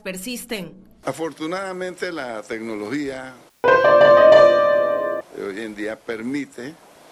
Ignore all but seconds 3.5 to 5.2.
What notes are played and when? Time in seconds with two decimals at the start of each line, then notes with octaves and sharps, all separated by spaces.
3.64 B4
3.68 C5
3.84 D5
4.01 D5
4.17 D#5
4.32 D5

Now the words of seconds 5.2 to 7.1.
hoy en día permite